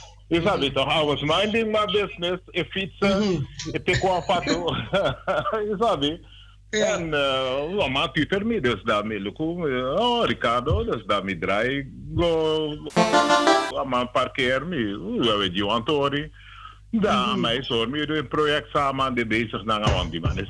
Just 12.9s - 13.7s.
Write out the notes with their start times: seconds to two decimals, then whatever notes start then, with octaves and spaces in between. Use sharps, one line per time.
12.97 F3 A3
13.13 D4 F4
13.30 D4 F4
13.47 E4 G4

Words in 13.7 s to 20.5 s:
maar een paar keer mee. We hebben die Antori. Daar, mij zorg doet een project samen aan die bezig naar want die man is